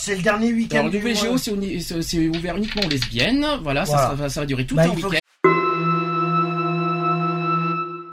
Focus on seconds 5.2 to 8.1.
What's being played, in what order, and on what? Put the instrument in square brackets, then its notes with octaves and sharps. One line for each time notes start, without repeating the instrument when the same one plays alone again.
[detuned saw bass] E3 [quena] F4 [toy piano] F#4 [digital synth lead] E6